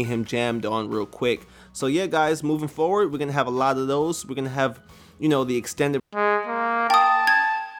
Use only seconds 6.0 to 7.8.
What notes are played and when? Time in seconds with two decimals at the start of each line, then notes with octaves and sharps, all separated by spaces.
6.15 G#3
6.47 A#3
6.90 G5 A5 D#6
7.27 G#6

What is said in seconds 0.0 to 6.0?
and him jammed on real quick. So yeah, guys, moving forward, we're gonna have a lot of those. We're gonna have, you know, the extended